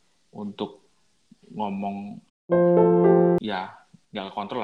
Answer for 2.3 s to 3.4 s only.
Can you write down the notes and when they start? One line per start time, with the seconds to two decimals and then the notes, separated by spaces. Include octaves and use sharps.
2.51 F3 C5
2.77 A4
3.04 G4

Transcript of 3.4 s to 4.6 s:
ya nggak ke kontrol